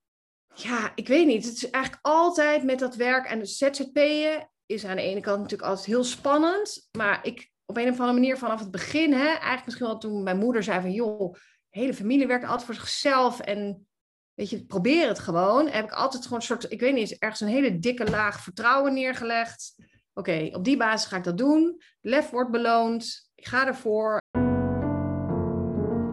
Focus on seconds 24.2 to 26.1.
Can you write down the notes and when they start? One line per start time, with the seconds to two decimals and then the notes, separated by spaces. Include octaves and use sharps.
24.35 F#1 B3
24.82 F#1 D4
25.29 F2 A#3
25.76 D3 G#3
25.90 A#3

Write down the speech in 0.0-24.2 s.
ja, ik weet niet. Het is eigenlijk altijd met dat werk en de ZZP'en is aan de ene kant natuurlijk altijd heel spannend. Maar ik op een of andere manier vanaf het begin, hè, eigenlijk misschien wel toen mijn moeder zei van joh, de hele familie werkt altijd voor zichzelf en weet je, probeer het gewoon. Heb ik altijd gewoon een soort, ik weet niet, ergens een hele dikke laag vertrouwen neergelegd. Oké, op die basis ga ik dat doen. Lef wordt beloond. Ik ga ervoor.